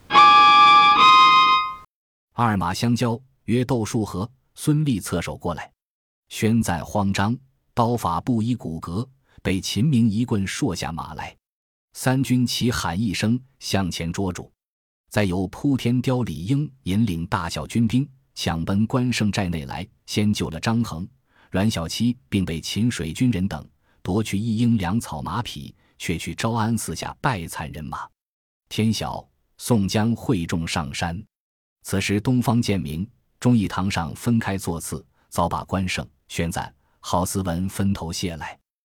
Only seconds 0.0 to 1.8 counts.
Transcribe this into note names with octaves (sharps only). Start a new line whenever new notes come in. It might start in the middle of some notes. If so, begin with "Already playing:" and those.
G#5 D6
C6 D#6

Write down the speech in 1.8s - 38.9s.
二马相交，约斗数合。孙立侧手过来，宣赞慌张，刀法不依骨骼，被秦明一棍搠下马来。三军齐喊一声，向前捉住。再由扑天雕李应引领大小军兵抢奔关胜寨内来，先救了张衡、阮小七，并被秦水军人等夺去一应粮草马匹，却去招安寺下败残人马。天晓，宋江会众上山，此时东方渐明。忠义堂上分开座次，早把关胜、宣赞、郝思文分头谢来。